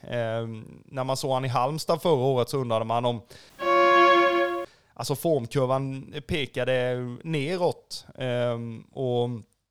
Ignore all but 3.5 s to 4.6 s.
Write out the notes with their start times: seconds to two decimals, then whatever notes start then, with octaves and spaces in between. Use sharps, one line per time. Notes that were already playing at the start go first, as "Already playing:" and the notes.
3.62 F4 C#5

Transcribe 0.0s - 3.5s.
Eh, när man såg han i Halmstad förra året så undrade man om